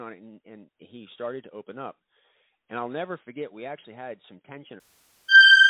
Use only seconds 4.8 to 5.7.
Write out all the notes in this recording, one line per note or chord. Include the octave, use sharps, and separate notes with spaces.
G6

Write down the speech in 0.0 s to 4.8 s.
on it, and, and he started to open up. And I'll never forget, we actually had some tension